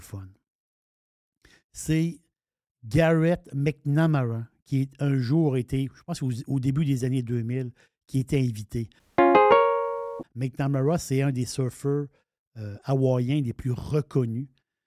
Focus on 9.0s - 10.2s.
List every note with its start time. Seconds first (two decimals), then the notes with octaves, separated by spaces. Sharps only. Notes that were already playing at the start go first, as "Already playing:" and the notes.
9.18 C#4 F4
9.35 G#4 C5
9.51 A#4 C#5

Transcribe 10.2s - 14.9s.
McNamara, c'est un des surfeurs euh, hawaïens les plus reconnus.